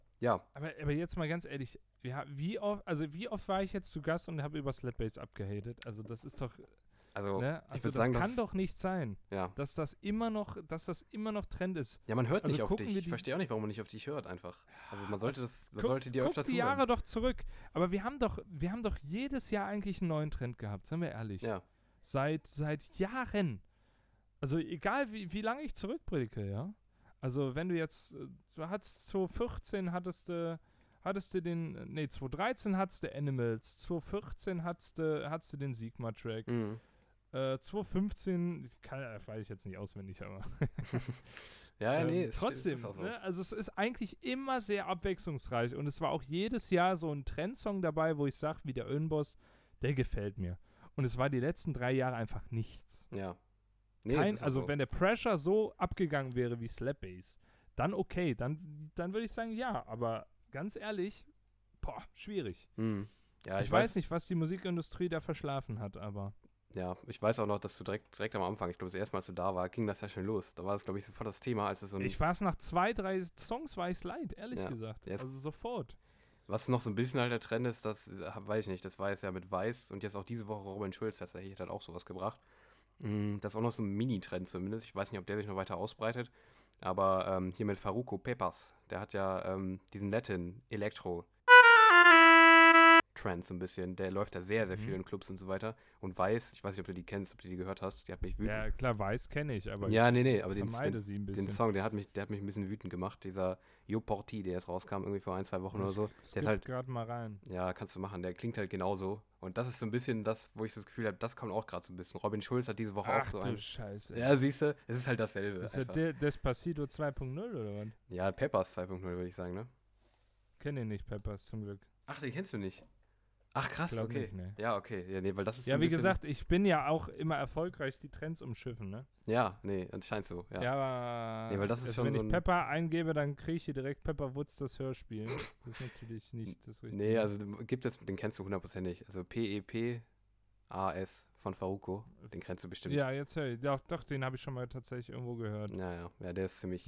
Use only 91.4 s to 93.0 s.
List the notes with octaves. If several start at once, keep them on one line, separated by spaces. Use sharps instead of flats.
B4
A#4
A4
F4
F4
E4
E4